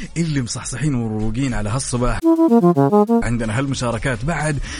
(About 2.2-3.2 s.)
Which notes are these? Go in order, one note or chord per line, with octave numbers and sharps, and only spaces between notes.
E4
E4
A#3
F3
C#3
G#3
A#3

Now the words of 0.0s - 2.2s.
اللي مصحصحين ومروقين على هالصباح.